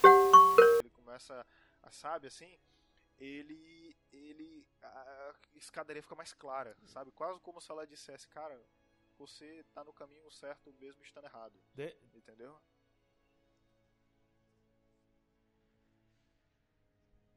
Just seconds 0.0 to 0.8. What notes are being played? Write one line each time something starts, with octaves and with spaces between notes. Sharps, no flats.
G4 C#5 F#5
C#6
A#4 C#5